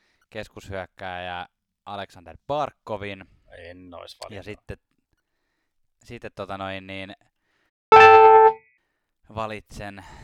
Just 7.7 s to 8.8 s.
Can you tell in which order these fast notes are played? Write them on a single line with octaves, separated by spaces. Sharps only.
A4 G5 A5